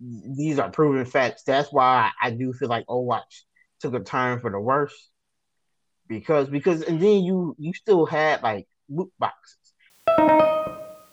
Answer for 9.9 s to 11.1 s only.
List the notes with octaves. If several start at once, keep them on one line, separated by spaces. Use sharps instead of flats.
E5
D#4
D#4
D#5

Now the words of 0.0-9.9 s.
these are proven facts. That's why I, I do feel like Overwatch took a turn for the worse because because and then you you still had like loot boxes.